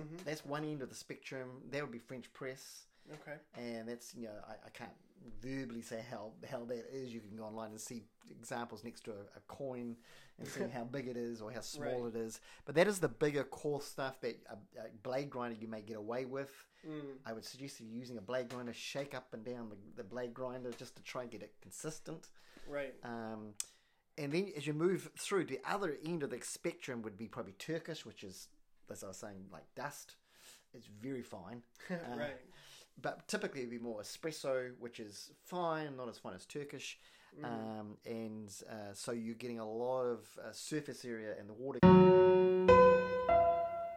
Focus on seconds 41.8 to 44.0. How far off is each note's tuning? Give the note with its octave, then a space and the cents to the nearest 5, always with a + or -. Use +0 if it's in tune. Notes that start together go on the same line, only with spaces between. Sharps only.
F#3 -5
B4 +35
F5 -45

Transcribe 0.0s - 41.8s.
Mm-hmm. That's one end of the spectrum. That would be French press Okay. and that's you know I, I can't verbally say how how that is. You can go online and see examples next to a, a coin and see how big it is or how small Right. it is. But that is the bigger coarse stuff that a, a blade grinder you may get away with. Mm. I would suggest you using a blade grinder, shake up and down the, the blade grinder just to try and get it consistent. Right. Um, and then as you move through, the other end of the spectrum would be probably Turkish, which is, as I was saying, like dust. It's very fine. Uh, right. But typically it'd be more espresso, which is fine, not as fine as Turkish. Um, and uh, so you're getting a lot of uh, surface area and the water